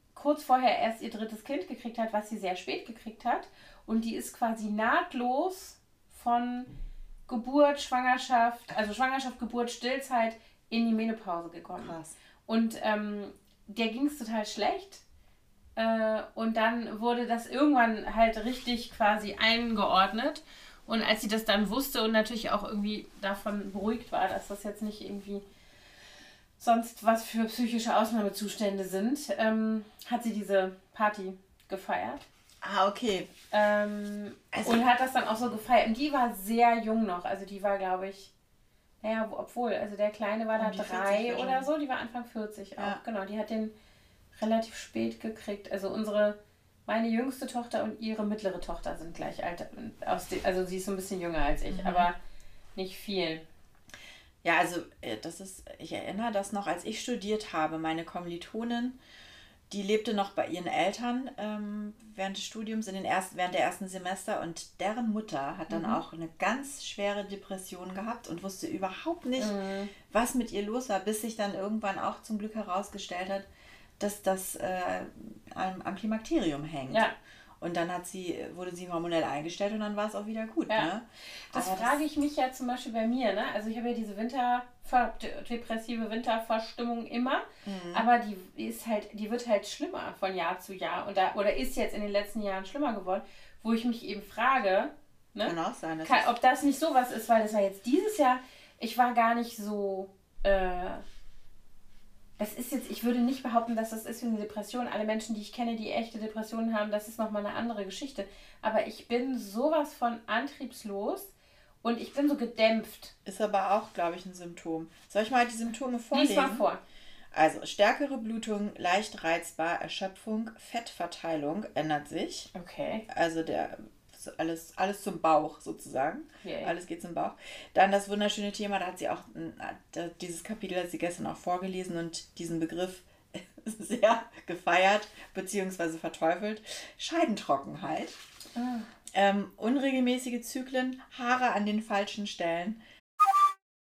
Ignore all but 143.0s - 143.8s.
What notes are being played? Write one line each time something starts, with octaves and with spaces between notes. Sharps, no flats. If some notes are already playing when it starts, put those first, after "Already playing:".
D#6
G5
D6